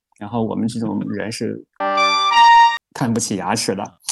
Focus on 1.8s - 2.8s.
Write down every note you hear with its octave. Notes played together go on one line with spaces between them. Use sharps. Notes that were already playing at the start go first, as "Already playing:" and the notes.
Already playing: G3 D4 G4
D6
A#5